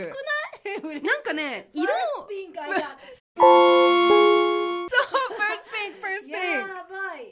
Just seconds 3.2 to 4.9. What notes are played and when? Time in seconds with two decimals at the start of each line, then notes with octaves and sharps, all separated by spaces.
3.40 F4 C5 A5 B5 C#6
4.10 G#4 G#5